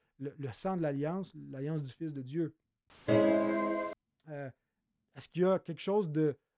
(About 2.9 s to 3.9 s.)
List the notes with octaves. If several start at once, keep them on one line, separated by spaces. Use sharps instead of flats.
G#3 C4 C#4 E4 C5